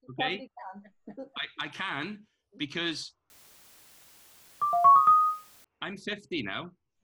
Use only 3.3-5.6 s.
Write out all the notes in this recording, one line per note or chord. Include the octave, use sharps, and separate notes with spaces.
D6
F5
C#6
D#6
D#6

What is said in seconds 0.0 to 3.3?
Okay, I, I can because